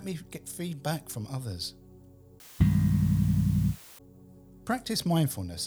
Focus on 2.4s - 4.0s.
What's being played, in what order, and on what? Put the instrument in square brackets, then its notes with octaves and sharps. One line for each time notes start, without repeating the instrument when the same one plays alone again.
[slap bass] B1 G2 D#3 G#3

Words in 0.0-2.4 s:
me get feedback from others.